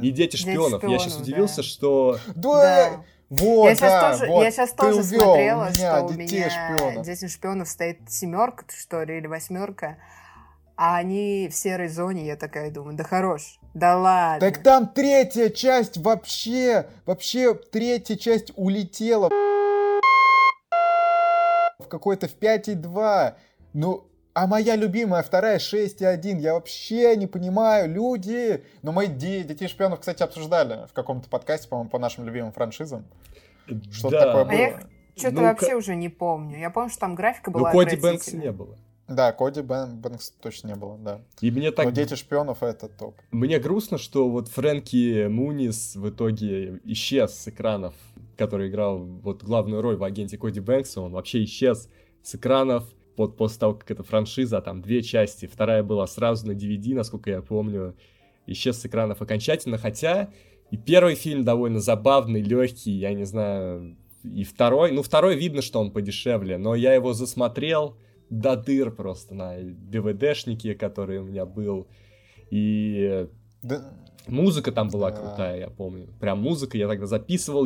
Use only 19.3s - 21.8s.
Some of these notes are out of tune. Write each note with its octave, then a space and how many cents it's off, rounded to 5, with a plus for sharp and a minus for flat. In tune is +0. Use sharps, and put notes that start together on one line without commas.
G#4 -35
C6 +35
F5 -30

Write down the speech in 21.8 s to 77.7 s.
в какой-то в 5.2. Ну, а моя любимая вторая 6.1, я вообще не понимаю, люди. Но мы де- детей шпионов, кстати, обсуждали в каком-то подкасте, по-моему, по нашим любимым франшизам. Что-то Да. такое А я было. Что-то ну, вообще ка- уже не помню. Я помню, что там графика Ну, была Коди Бэнкс не было. Да, Коди Бэн- Бэнкс точно не было, да. И мне так Но дети шпионов это топ. Мне грустно, что вот Фрэнки Мунис в итоге исчез с экранов, который играл вот главную роль в агенте Коди Бэнкса, он вообще исчез с экранов вот после того, как эта франшиза, там две части, вторая была сразу на DVD, насколько я помню, исчез с экранов окончательно, хотя и первый фильм довольно забавный, легкий, я не знаю, и второй, ну второй видно, что он подешевле, но я его засмотрел до дыр просто на DVD-шнике, который у меня был, и Да, Музыка там была Да. крутая, я помню. Прям музыка, я тогда записывал